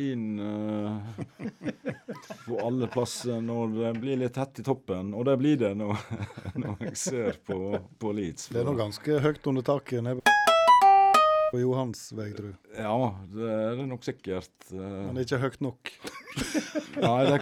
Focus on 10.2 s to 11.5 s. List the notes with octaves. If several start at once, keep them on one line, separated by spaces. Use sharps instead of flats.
G#5
E5
B5
G4
D#5